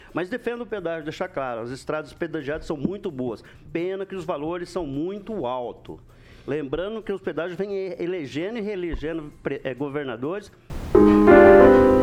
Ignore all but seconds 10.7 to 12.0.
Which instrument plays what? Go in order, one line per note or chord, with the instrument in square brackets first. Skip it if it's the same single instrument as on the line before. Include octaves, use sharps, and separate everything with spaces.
[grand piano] G#3 [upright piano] D#4
[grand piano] D4 F4 [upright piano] G4
[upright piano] G4
[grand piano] C4 [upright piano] B4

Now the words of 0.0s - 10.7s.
Mas defendo o pedágio, deixar claro, as estradas pedagiadas são muito boas. Pena que os valores são muito altos. Lembrando que os pedágios vêm elegendo e reelegendo eh, governadores